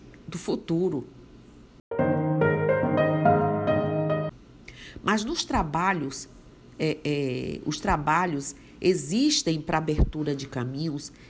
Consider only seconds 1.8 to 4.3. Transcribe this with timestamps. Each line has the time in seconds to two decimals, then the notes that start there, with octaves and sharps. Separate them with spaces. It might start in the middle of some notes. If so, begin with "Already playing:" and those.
1.91 A#4
1.99 D#3 C5
2.41 G#2 A#4
2.69 C5
2.83 D#3
2.97 D#5
3.25 G#2 F5
3.67 D#3 D#5
4.10 D#5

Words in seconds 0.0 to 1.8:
do futuro.